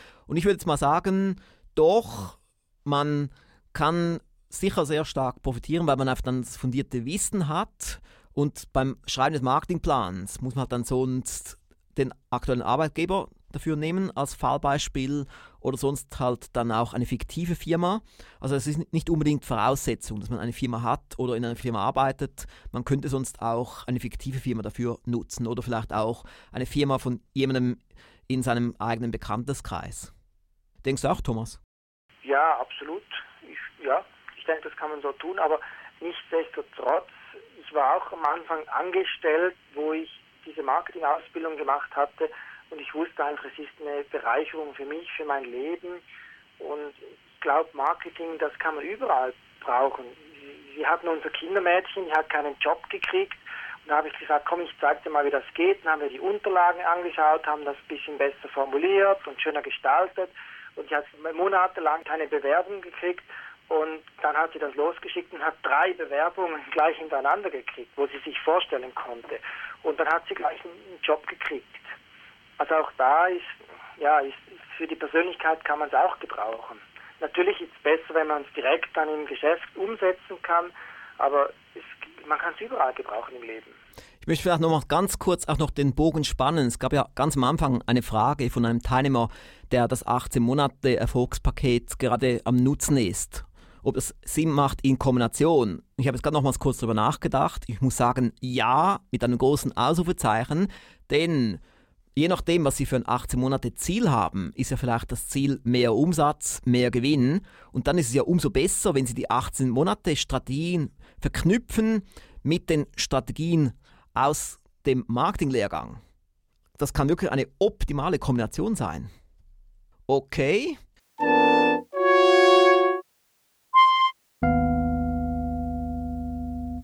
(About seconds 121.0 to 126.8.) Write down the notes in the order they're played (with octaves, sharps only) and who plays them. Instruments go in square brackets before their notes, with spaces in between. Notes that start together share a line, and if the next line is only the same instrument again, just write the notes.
[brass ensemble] F2 B3 D4 A#4 A5
F4 F#4 C#5
[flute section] C6
[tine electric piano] G#1 D#2 B3 F5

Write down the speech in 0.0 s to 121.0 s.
Und ich würde jetzt mal sagen, doch, man kann sicher sehr stark profitieren, weil man einfach dann das fundierte Wissen hat. Und beim Schreiben des Marketingplans muss man halt dann sonst den aktuellen Arbeitgeber dafür nehmen als Fallbeispiel oder sonst halt dann auch eine fiktive Firma. Also es ist nicht unbedingt Voraussetzung, dass man eine Firma hat oder in einer Firma arbeitet. Man könnte sonst auch eine fiktive Firma dafür nutzen oder vielleicht auch eine Firma von jemandem in seinem eigenen Bekannteskreis. Denkst du auch, Thomas? Ja, absolut. Ich, ja, ich denke, das kann man so tun, aber nichtsdestotrotz, ich war auch am Anfang angestellt, wo ich diese Marketingausbildung gemacht hatte und ich wusste einfach, es ist eine Bereicherung für mich, für mein Leben und ich glaube, Marketing, das kann man überall brauchen. Wir hatten unser Kindermädchen, die hat keinen Job gekriegt und da habe ich gesagt, komm, ich zeig dir mal, wie das geht. Dann haben wir die Unterlagen angeschaut, haben das ein bisschen besser formuliert und schöner gestaltet und die hat monatelang keine Bewerbung gekriegt und dann hat sie das losgeschickt und hat drei Bewerbungen gleich hintereinander gekriegt, wo sie sich vorstellen konnte. Und dann hat sie gleich einen Job gekriegt. Also auch da ist, ja, ist, für die Persönlichkeit kann man es auch gebrauchen. Natürlich ist es besser, wenn man es direkt dann im Geschäft umsetzen kann, aber es, man kann es überall gebrauchen im Leben. Ich möchte vielleicht noch mal ganz kurz auch noch den Bogen spannen. Es gab ja ganz am Anfang eine Frage von einem Teilnehmer, der das 18 Monate Erfolgspaket gerade am Nutzen ist ob es Sinn macht in Kombination. Ich habe jetzt gerade nochmals kurz darüber nachgedacht. Ich muss sagen, ja, mit einem großen Ausrufezeichen, denn je nachdem, was Sie für ein 18 Monate Ziel haben, ist ja vielleicht das Ziel mehr Umsatz, mehr Gewinn. Und dann ist es ja umso besser, wenn Sie die 18 Monate Strategien verknüpfen mit den Strategien aus dem Marketinglehrgang. Das kann wirklich eine optimale Kombination sein. Okay,